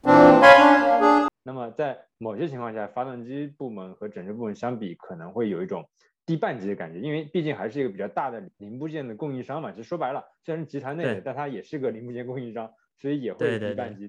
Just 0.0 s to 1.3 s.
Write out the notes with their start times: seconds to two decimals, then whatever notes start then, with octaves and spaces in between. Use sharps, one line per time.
0.06 A#2 E3 C4 D4
0.42 C#5 F5 G#5 B5 C6
0.58 C#4 D4
0.79 A#3
1.01 D4 G#4